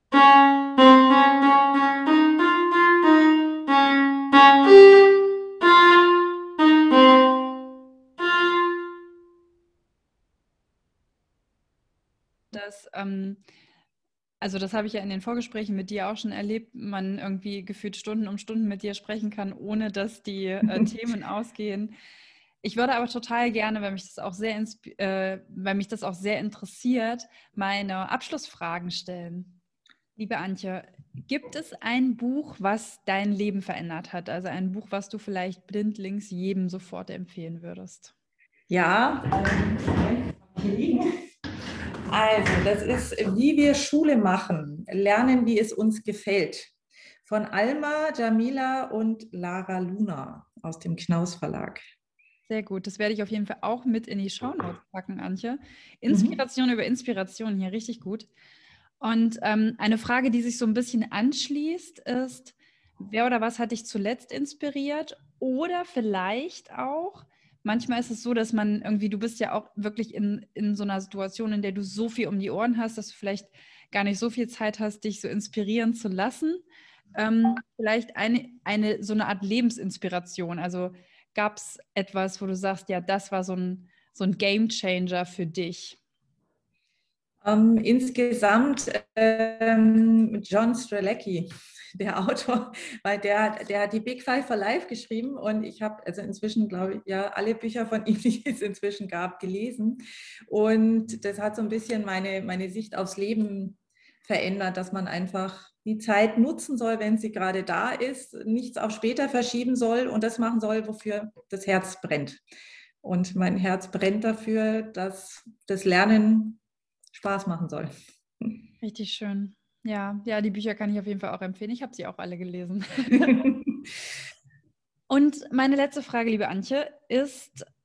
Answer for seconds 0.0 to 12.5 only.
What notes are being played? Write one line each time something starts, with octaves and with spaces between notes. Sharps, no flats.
C#4
C4
C#4
C#4
C#4
D#4
F4
F4
D#4
C#4
C#4
G4
F4
D#4
C4
F4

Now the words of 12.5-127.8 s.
dass, ähm, also das habe ich ja in den Vorgesprächen mit dir auch schon erlebt, man irgendwie gefühlt Stunden um Stunden mit dir sprechen kann, ohne dass die äh, Themen ausgehen. Ich würde aber total gerne, weil mich das auch sehr, äh, weil mich das auch sehr interessiert, meine Abschlussfragen stellen. Liebe Antje, gibt es ein Buch, was dein Leben verändert hat? Also ein Buch, was du vielleicht blindlings jedem sofort empfehlen würdest? Ja, ähm, also das ist Wie wir Schule machen, lernen, wie es uns gefällt. Von Alma, Jamila und Lara Luna aus dem Knaus Verlag. Sehr gut. Das werde ich auf jeden Fall auch mit in die Shownotes packen, Antje. Inspiration mhm. über Inspiration hier, richtig gut. Und ähm, eine Frage, die sich so ein bisschen anschließt, ist, wer oder was hat dich zuletzt inspiriert? Oder vielleicht auch, manchmal ist es so, dass man irgendwie, du bist ja auch wirklich in, in so einer Situation, in der du so viel um die Ohren hast, dass du vielleicht gar nicht so viel Zeit hast, dich so inspirieren zu lassen. Ähm, vielleicht eine, eine, so eine Art Lebensinspiration. Also Gab es etwas, wo du sagst, ja, das war so ein, so ein Game Changer für dich? Ähm, insgesamt ähm, John Strelecki, der Autor, weil der, der hat die Big Five for Life geschrieben und ich habe also inzwischen, glaube ich, ja, alle Bücher von ihm, die es inzwischen gab, gelesen. Und das hat so ein bisschen meine, meine Sicht aufs Leben verändert, dass man einfach die Zeit nutzen soll, wenn sie gerade da ist, nichts auf später verschieben soll und das machen soll, wofür das Herz brennt. Und mein Herz brennt dafür, dass das Lernen Spaß machen soll. Richtig schön. Ja, ja, die Bücher kann ich auf jeden Fall auch empfehlen. Ich habe sie auch alle gelesen. und meine letzte Frage, liebe Antje, ist,